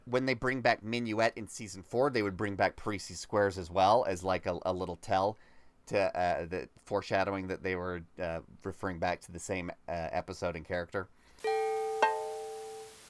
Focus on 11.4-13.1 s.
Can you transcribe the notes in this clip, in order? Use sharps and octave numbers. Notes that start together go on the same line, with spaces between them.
A4 G5
C5 D#5 A5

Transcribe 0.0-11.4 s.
when they bring back Minuet in season four, they would bring back Parrises squares as well as like a, a little tell to uh, the foreshadowing that they were uh, referring back to the same uh, episode and character.